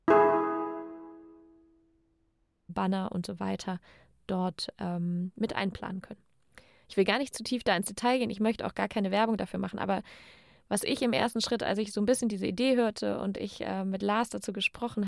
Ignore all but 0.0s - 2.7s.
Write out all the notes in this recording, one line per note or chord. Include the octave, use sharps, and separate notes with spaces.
E4 G#4